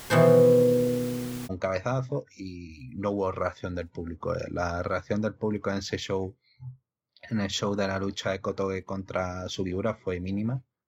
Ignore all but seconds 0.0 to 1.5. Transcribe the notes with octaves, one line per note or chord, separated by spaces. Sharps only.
B2 D#3 E3 C5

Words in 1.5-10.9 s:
un cabezazo y no hubo reacción del público. La reacción del público en ese show, en el show de la lucha de Kotoge contra Sugiura fue mínima